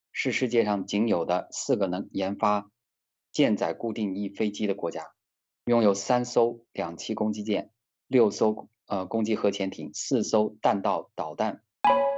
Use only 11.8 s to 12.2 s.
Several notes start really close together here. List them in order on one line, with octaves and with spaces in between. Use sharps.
G#5 B5 C#5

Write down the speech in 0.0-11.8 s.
是世界上仅有的四个能研发舰载固定翼飞机的国家，拥有三艘两栖攻击舰、六艘呃攻击核潜艇、四艘弹道导弹